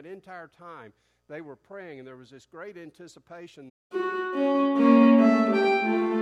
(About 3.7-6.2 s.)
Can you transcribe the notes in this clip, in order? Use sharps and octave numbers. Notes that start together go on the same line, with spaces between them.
F#4
C#4
A#3 C#4
A3 E5
G4 G5
A3 F4